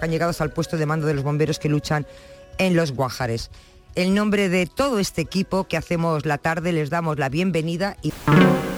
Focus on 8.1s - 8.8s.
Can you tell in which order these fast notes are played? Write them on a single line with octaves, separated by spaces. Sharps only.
D3 D#3 F#3 C4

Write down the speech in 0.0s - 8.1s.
que han llegado hasta el puesto de mando de los bomberos que luchan en los Guajares. En nombre de todo este equipo que hacemos la tarde, les damos la bienvenida y